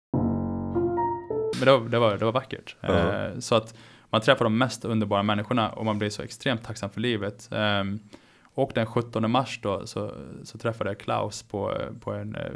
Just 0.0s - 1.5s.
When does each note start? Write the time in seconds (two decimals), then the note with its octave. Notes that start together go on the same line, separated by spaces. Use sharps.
0.14 F#1
0.75 F4
0.97 A#5
1.30 A4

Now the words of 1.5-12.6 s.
det, var, det, var, det var vackert. Uh -huh. Så att man träffar de mest underbara människorna och man blir så extremt tacksam för livet. Och den 17 mars då så, så träffade jag Klaus på, på en,